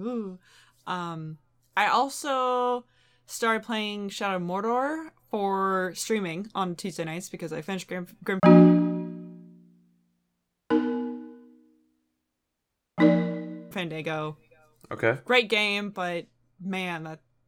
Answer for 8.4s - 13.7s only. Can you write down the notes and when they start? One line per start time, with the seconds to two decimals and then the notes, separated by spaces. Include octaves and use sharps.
8.43 F3 A#3 D4 F#4
10.70 B3 D#4 A#4
12.98 F3 A#3 D#4 A#4 D5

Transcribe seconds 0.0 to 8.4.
Ooh. Um, I also started playing Shadow of Mordor for streaming on Tuesday nights because I finished Grim, Grim